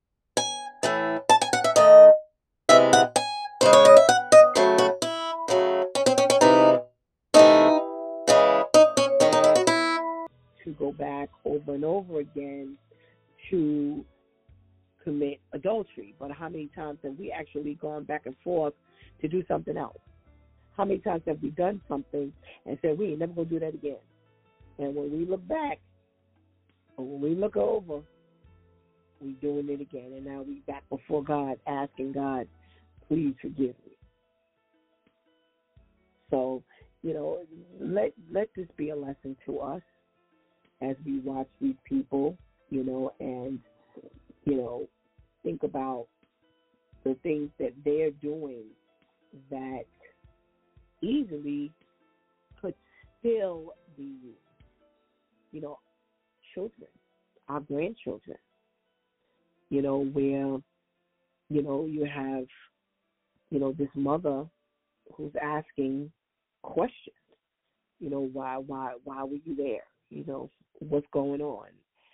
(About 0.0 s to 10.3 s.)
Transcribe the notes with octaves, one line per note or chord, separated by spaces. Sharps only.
G#5
A2 E3 A3
A5
G#5
F#5
E5
D#3 A3 D#5
C3 E3 G#3 E5
F#5
G#5
C#3 G#3 C5
C#5
D#5
E5
F#5
D#5
C#3 F#3 A3 C5
F#4
E4
C#3 F#3 A3
C#4
C4
C#4
C#4
C3 E3 G#3 D#4
C3 E3 A3 D#4
C#3 E3 G#3
D#4
C#4
D#3 G#3 C#4
D#4
E4
F#4
E4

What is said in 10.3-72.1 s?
to go back over and over again to commit adultery. But how many times have we actually gone back and forth to do something else? How many times have we done something and said, we ain't never to do that again? And when we look back, or when we look over, we're doing it again. And now we back before God asking God, please forgive me. So, you know, let let this be a lesson to us as we watch these people you know, and, you know, think about the things that they're doing that easily could still be, you know, children, our grandchildren, you know, where, you know, you have, you know, this mother who's asking questions, you know, why, why, why were you there? You know, what's going on?